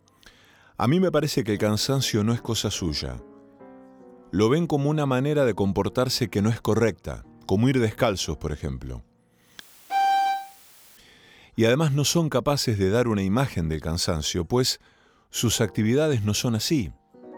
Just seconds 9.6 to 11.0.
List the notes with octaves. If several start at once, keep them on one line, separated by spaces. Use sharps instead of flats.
G5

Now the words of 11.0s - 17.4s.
Y además no son capaces de dar una imagen del cansancio, pues sus actividades no son así.